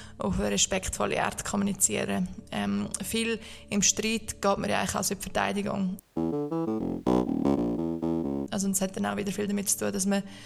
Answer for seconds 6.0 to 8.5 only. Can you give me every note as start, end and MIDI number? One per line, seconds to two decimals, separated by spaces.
6.16 6.29 40
6.32 6.45 50
6.51 6.66 52
6.67 6.76 45
6.80 6.96 29
7.06 7.20 35
7.26 7.44 27
7.44 7.55 37
7.57 7.76 34
7.78 7.96 40
8.02 8.21 40
8.23 8.43 37